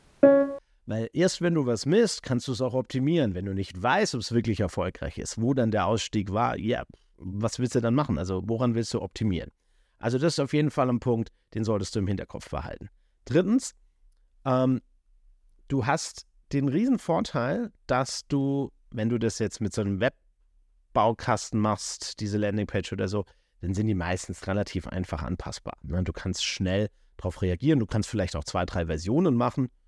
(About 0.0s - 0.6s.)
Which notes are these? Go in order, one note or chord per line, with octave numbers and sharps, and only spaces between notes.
C#4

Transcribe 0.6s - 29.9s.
Weil erst wenn du was misst, kannst du es auch optimieren. Wenn du nicht weißt, ob es wirklich erfolgreich ist, wo dann der Ausstieg war, ja, was willst du dann machen? Also woran willst du optimieren? Also das ist auf jeden Fall ein Punkt, den solltest du im Hinterkopf behalten. Drittens, ähm, du hast den riesen Vorteil, dass du, wenn du das jetzt mit so einem Web Baukasten machst, diese Landingpage oder so, dann sind die meistens relativ einfach anpassbar. Ne? Du kannst schnell darauf reagieren. Du kannst vielleicht auch zwei, drei Versionen machen.